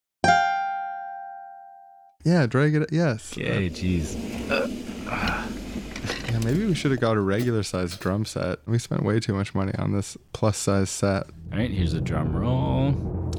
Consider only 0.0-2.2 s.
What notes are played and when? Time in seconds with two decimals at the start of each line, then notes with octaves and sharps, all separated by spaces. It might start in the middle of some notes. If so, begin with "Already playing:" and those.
0.24 F5 G5